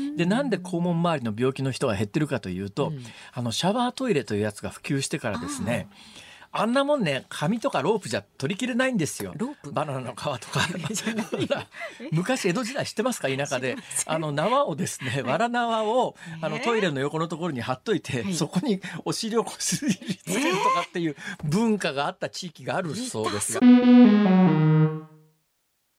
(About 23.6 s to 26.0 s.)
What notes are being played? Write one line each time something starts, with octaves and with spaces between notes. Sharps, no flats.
B3
B3
G#3
F#3
D#3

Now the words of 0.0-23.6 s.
で、なんで肛門周りの病気の人が減ってるかというと、あのシャワートイレというやつが普及してからですね、あんなもんね、紙とかロープじゃ取りきれないんですよ。ロープ？バナナの皮とか。昔江戸時代知ってますか田舎で。あの縄をですね、わら縄をあのトイレの横のところに貼っといて、はい。そこにお尻をこすりつけるとかっていう文化があった地域があるそうですが。